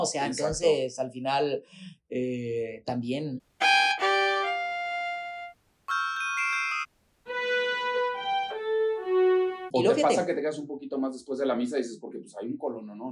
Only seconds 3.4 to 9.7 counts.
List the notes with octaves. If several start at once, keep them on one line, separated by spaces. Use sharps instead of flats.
G5 G#5
G4 D5
F5
C#6 E6 F6 G6
G6 D#7
C7 D7 E7
G6 C7
D#6
B4
G5
A4
F#4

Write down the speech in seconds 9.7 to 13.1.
O y te luego, fíjate, pasa que te quedas un poquito más después de la misa y dices, porque pues hay un colono, ¿no?